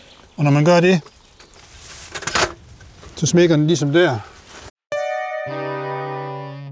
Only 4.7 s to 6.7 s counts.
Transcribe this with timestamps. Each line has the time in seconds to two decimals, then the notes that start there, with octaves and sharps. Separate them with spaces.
4.92 D5 D#5 F#5
5.47 C#3 D#4 G4 B4